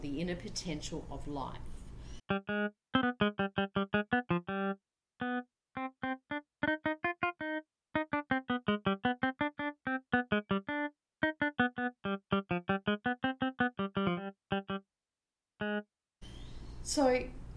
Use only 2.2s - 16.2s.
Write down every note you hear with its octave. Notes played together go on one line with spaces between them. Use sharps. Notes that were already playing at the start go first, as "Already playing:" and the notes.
G3
G#3
C4
B3
G#3
G3
G3
G3
G#3
B3
F3
G3
B3
C4
C4
D4
D4
D#4
D#4
F4
F4
D#4
D#4
D4
C4
B3
G#3
G3
B3
C4
D4
D4
C4
B3
G#3
G3
D4
D#4
D4
B3
B3
G3
G3
F3
G3
G#3
B3
C4
C4
B3
G3
G3
F3
G3
G3
G3
G#3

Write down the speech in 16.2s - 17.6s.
So,